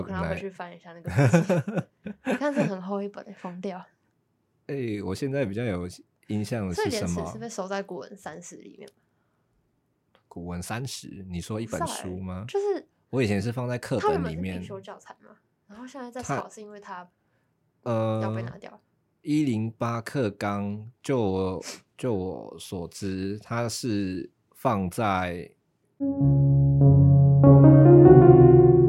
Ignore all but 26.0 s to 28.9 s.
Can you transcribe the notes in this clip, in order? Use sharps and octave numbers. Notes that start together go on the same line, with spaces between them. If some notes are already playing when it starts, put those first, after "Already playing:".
Already playing: C#4
C#2 C#3
F2 C#3
D#2 C#3 C#4
D#4
F4
C#2 C3 D#3 F#4
F4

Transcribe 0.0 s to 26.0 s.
我可能回去翻一下那个。你看是很厚一本，疯掉。哎、欸，我现在比较有印象的是什么？是被收在古文三十里面。古文三十，你说一本书吗？就是我以前是放在课本里面。必修教材嘛，然后现在在炒，是因为它呃要被拿掉。一零八课纲，就我就我所知，它是放在